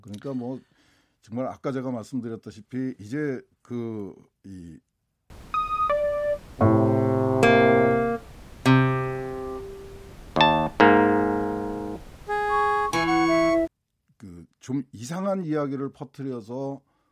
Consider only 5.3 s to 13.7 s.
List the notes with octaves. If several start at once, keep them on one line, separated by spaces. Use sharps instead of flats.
D#6
D5
A2 C3
A#3
C3
D#2 A5
G#2 A#3
G#4
C#6
E3 E4 G#5 C#6
F#5 C#6
E5